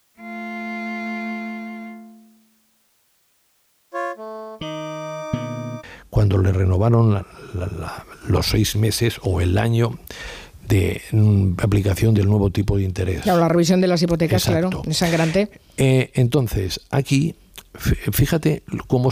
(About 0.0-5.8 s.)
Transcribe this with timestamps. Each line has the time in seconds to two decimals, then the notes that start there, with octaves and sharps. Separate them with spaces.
0.18 A3 F4
3.93 F4 C#5
4.17 A3
4.61 D#3 D#4 D6
5.33 A#2 D3 B3